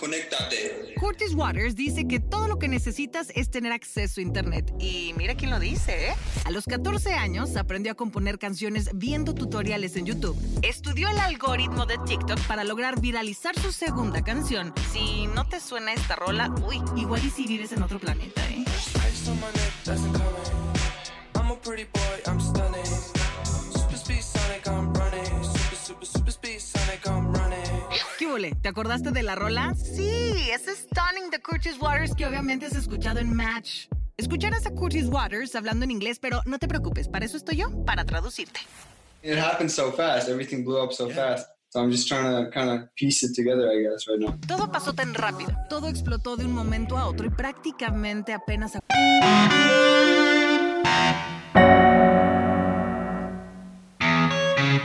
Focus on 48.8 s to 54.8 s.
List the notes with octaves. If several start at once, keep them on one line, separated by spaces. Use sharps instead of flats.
C#4 F#5 G5
E3 G#3 F#4
C#4 D4
C5
F4
E2
A#1 F#2 C#4 F#5 A#6
E2
C#5
C#3